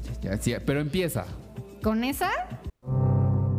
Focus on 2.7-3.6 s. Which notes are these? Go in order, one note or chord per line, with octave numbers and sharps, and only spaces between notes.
G1 C3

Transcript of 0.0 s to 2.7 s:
ya, ya, sí, pero empieza. Con esa,